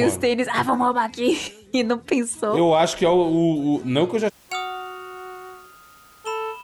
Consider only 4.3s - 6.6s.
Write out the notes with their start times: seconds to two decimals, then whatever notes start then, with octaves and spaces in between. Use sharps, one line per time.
4.51 F#4 F#5 D#6 F6 F7
6.25 A4 B5 E7 G7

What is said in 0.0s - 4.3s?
os mano. tênis, ah, vamos roubar aqui. E não pensou. Eu acho que é o, o- o- Não que eu já